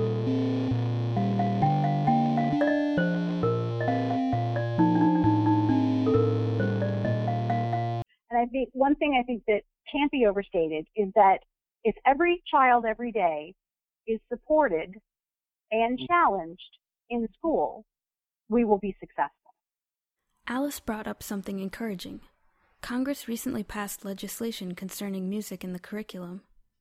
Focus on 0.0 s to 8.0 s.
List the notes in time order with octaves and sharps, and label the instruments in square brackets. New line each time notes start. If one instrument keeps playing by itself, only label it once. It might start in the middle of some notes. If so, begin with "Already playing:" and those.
Already playing: [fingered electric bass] A#2 G3 [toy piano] A4
[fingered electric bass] C4
A#2
[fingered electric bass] G3 [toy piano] F5
[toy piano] F5
[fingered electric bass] D3 [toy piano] G5
[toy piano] F5
[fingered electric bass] A#3 [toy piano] G5
[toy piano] F5
[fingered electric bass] D4
[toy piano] D5
D#5
[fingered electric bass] F3 [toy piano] C5
[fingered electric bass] A#2 [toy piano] A#4
[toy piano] D#5
[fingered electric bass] C4 [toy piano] F5
[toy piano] F5
[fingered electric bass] A#2 [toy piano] F5
[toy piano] D5
[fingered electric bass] F3 [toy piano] D#4
[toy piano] D4
D#4
D4
[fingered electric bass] A2 [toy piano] D#4
[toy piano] D#4
[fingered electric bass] C4 [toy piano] D4
[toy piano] A4
[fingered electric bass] A2 [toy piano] A#4
[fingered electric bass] G3 [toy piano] C5
[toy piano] D5
[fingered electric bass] A#2 [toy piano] D#5
[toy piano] F5
[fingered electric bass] A#3 [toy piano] F5
[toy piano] F5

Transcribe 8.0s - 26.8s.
And I think one thing I think that can't be overstated is that if every child every day is supported and mm. challenged in school, we will be successful. Alice brought up something encouraging. Congress recently passed legislation concerning music in the curriculum.